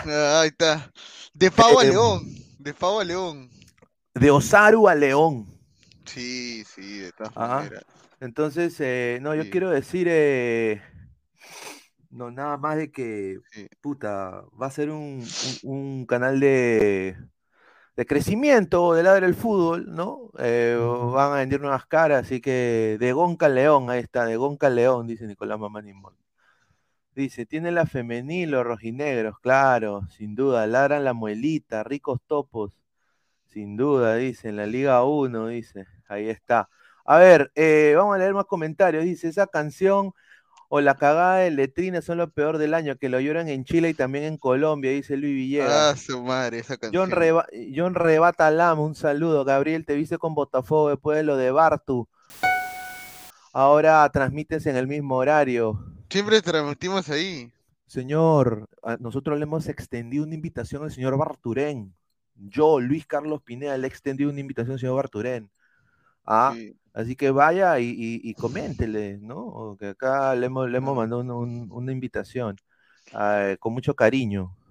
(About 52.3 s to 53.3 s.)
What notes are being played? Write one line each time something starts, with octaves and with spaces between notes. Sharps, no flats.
F#5